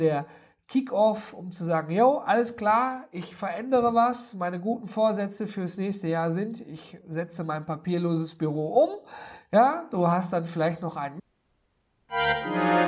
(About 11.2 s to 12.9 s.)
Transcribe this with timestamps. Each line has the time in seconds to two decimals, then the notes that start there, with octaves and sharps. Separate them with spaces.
12.11 D2 A#4 F5 G5 B5
12.43 F3 F#3 D4 D#4 F4 G#4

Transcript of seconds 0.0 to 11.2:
der Kick-off, um zu sagen, yo, alles klar, ich verändere was. Meine guten Vorsätze fürs nächste Jahr sind, ich setze mein papierloses Büro um. Ja, du hast dann vielleicht noch einen